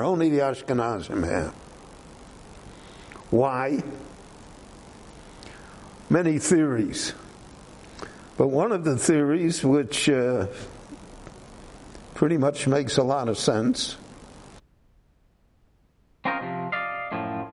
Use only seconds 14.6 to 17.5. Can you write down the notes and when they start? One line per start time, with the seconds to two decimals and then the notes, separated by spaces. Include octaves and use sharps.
16.25 C4 C#4 F4 A#4 C5 D#5
16.41 C3 F3
16.72 D5 D#5 F5
17.12 F#2 A2 F3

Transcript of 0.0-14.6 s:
Only the Ashkenazim have. Why? Many theories. But one of the theories, which uh, pretty much makes a lot of sense,